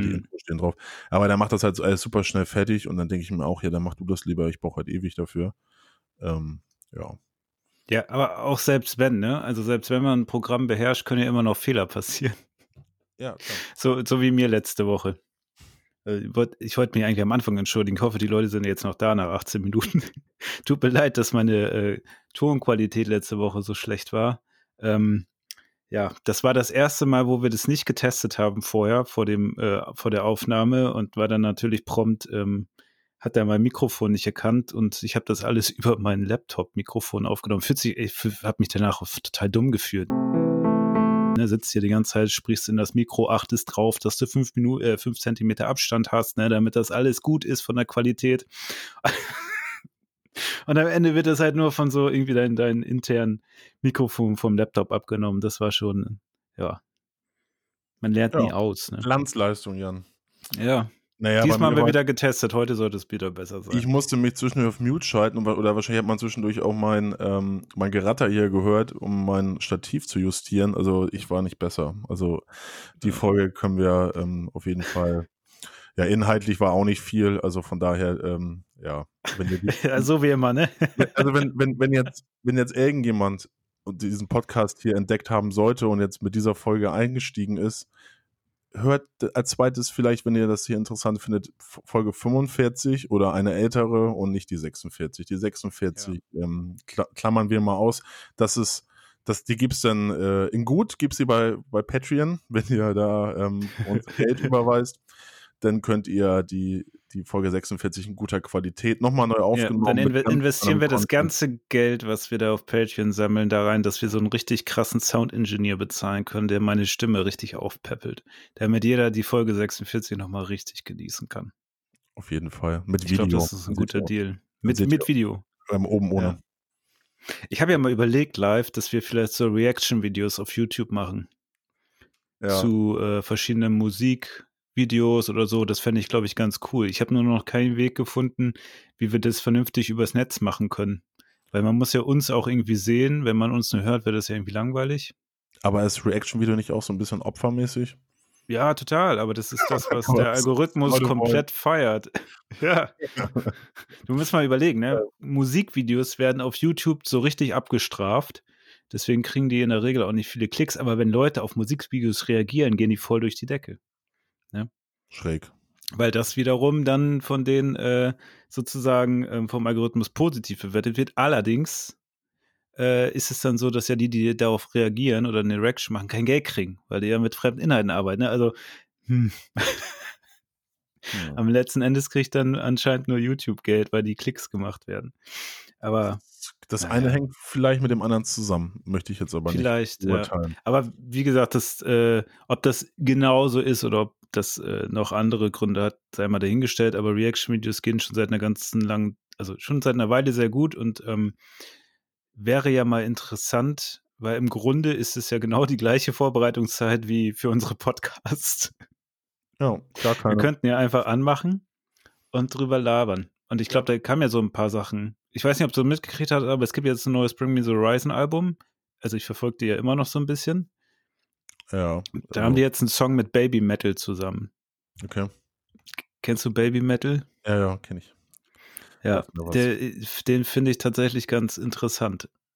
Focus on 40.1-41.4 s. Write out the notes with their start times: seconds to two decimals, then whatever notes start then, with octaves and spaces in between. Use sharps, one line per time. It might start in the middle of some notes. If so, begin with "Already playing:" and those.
Already playing: C3 A3
40.34 E3
40.64 A3
40.95 A3